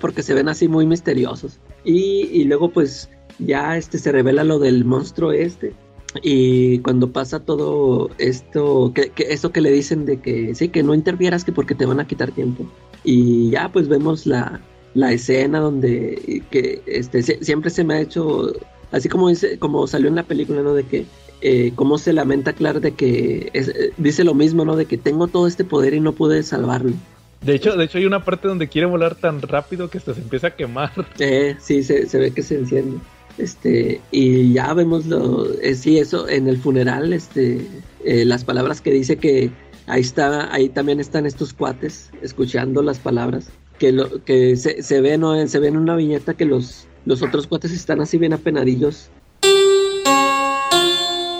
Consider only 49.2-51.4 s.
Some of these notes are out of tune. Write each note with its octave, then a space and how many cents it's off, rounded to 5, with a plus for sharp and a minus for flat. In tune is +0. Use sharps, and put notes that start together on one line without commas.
G4 -5
C#4 -20
F4 +0